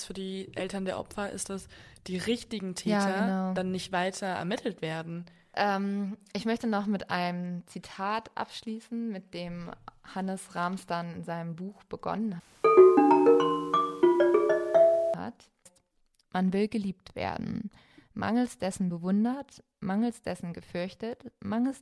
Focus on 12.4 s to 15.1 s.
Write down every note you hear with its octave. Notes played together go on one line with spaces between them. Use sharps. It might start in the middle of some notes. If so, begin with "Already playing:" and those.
A4
F#4
D4
A#5
A#4
C6
D6
F4
D5
G#4
D#5
E5